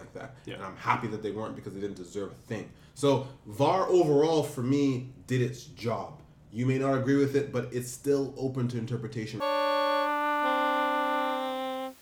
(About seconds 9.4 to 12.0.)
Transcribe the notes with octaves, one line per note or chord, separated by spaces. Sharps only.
D4 C#5
C4